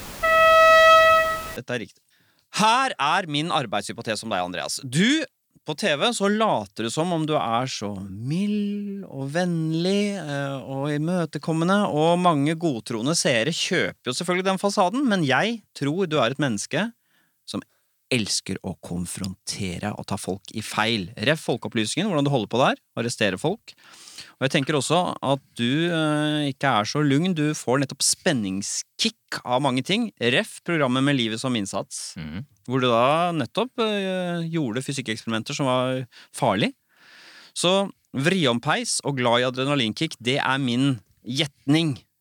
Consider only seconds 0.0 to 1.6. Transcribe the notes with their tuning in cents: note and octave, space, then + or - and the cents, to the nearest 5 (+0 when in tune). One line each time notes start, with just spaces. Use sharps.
E5 -35